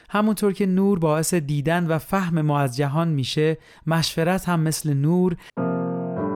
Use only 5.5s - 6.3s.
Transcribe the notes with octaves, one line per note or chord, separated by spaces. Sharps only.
C3 F3 A#3
A2 G3 D4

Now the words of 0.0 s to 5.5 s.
همونطور که نور باعث دیدن و فهم ما از جهان میشه مشورت هم مثل نور